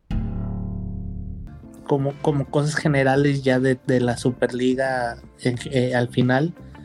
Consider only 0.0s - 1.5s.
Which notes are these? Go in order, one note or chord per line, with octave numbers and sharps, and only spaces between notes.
D1 E2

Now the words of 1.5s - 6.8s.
como, como cosas generales ya de, la Superliga eh, al final,